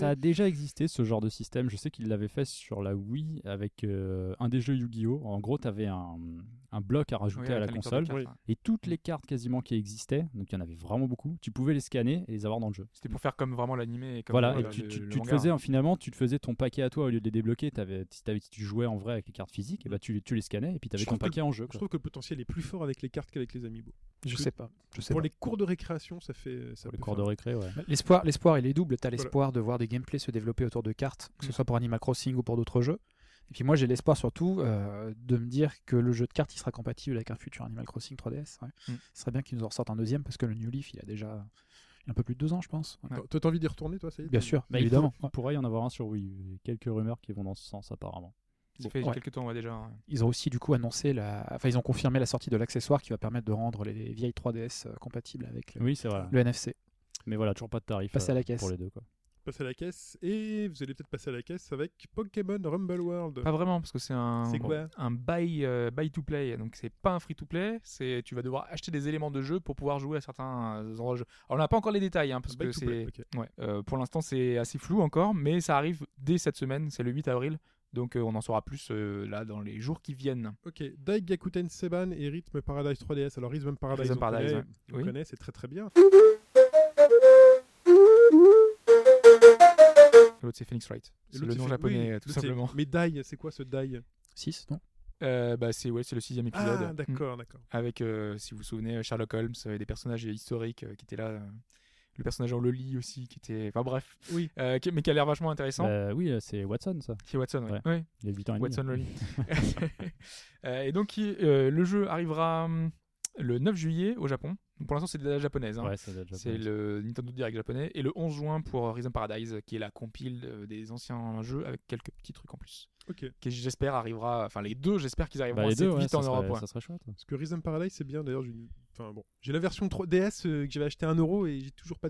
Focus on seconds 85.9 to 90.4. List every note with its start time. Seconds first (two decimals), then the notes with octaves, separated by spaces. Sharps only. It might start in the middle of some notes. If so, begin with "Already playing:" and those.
85.96 F4
86.02 G4
86.12 G4
86.19 A4
86.56 C5
86.74 D#5
86.98 D5
87.10 A#4
87.21 C5
87.86 F4
87.96 G4
88.06 A4
88.17 A#4
88.32 D#4
88.39 F4
88.45 G4
88.52 A4
88.88 A#4
89.06 C5
89.24 A#4
89.42 A#4
89.60 F5
89.78 D#5
89.96 D5
90.13 A#4